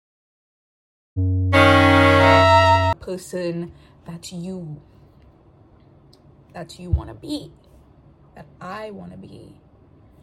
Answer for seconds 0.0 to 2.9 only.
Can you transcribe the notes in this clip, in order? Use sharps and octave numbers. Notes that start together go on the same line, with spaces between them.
F#2
D#3 C#4
E5 A#5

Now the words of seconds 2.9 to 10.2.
person that you that you want to be that I want to be